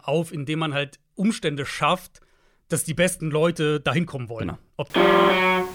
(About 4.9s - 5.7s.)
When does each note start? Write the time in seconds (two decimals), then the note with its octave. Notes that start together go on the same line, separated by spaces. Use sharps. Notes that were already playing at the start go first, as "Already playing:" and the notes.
4.96 F3 G3
5.30 F#3